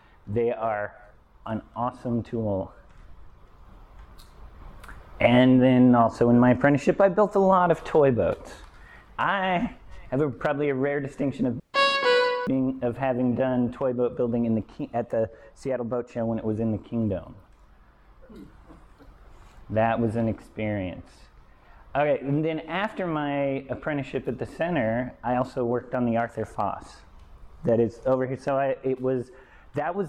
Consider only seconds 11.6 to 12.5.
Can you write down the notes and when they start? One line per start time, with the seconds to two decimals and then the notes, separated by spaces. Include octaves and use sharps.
11.75 C#5
12.04 B4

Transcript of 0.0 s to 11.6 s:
they are an awesome tool. And then also in my apprenticeship, I built a lot of toy boats. I have a, probably a rare distinction of